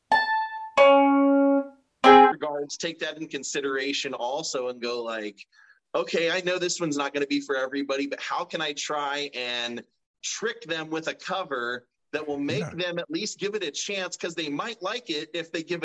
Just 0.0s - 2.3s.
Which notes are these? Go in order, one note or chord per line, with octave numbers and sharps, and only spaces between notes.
A5
C#4
C4 G#4 G5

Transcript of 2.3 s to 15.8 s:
regards, take that in consideration also and go like, okay, I know this one's not going to be for everybody, but how can I try and trick them with a cover that will make Yeah. them at least give it a chance because they might like it if they give